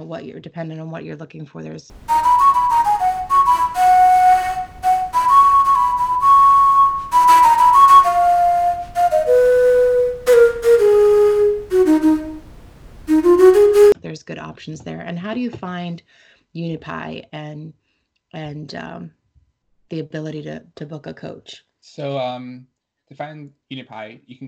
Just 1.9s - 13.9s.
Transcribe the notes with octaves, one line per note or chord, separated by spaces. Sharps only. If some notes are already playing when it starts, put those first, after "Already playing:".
A#5
B5
C#6
B5
A#5
G#5
F#5
C#6
B5
F#5
F#5
B5
C#6
C#6
B5
B5
C#6
B5
B5
A#5
B5
C#6
C#6
F5
F5
D#5
B4
B4
A#4
A#4
G#4
F#4
D#4
D#4
D#4
F4
F#4
G#4
G#4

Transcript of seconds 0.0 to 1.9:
what you're dependent on what you're looking for there's